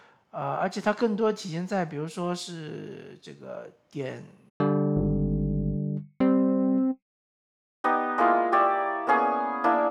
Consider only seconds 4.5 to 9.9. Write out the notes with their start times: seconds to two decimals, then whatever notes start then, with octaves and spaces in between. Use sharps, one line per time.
4.60 D3 G3
4.96 G#1
6.20 G3 C4
7.84 B3 D#4 G4
8.18 G#3 A#3 E4 F4
8.52 G4 C#5 D5 E5
9.07 A#3 B3 C#4 G#4
9.64 A#3 D4 E4